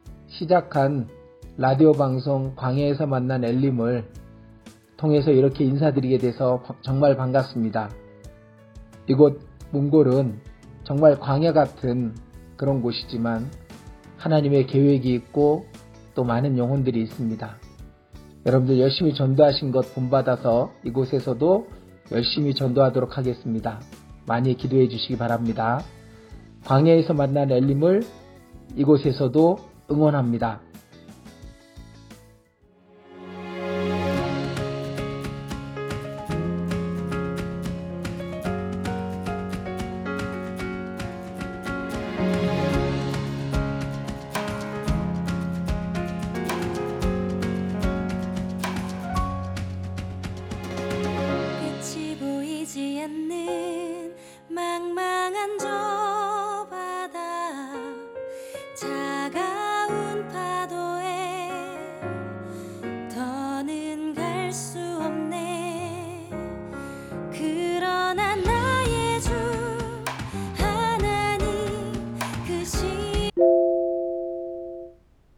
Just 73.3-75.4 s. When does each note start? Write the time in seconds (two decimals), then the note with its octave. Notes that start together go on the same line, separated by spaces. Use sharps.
73.37 F4 C5 E5